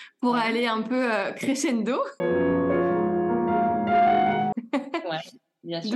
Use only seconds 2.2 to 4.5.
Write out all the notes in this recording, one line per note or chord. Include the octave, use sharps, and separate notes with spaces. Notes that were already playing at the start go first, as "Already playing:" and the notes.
Already playing: F3 B3 C#5
F#2
F3
F4 C#5
G#2
F4
A#3
G#2 F5
G#2
G#2 F5
D#3 F#5
G#2 F#5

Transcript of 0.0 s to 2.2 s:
pour aller un peu euh, crescendo.